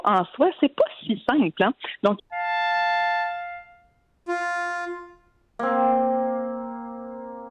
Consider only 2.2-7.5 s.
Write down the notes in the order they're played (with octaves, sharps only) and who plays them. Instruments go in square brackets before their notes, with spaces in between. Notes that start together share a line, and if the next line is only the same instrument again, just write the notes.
[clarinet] F5 [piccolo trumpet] A5
[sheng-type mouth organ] F4
[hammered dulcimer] A#3 C4